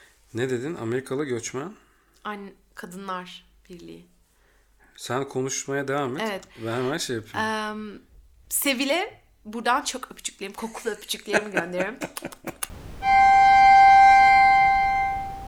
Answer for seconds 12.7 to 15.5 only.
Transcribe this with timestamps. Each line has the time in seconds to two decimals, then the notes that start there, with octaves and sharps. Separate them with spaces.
13.03 G5 C6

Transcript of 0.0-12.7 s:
Ne dedin? Amerikalı göçmen. Anne, Kadınlar Birliği. Sen konuşmaya devam et. Evet. Ben hemen şey yapayım. Em, Sevil'e buradan çok öpücüklerimi, kokulu öpücüklerimi gönderiyorum.